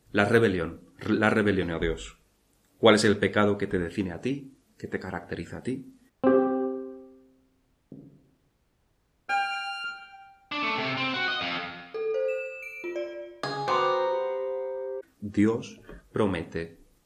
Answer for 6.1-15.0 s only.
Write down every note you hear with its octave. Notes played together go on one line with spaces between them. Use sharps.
C4 G4
G5 F6
D4
A3
C3
C4
F#4
D#5
F2
A4
C5
E7
D7
F4
D5
C#3 G#4
B3 F#4 C5 F#5 G5 A#5 C6 D6
G4